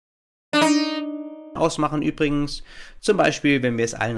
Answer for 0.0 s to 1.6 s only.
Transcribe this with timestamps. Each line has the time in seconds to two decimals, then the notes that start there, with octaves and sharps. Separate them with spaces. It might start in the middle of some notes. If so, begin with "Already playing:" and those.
0.53 D4
0.61 D#4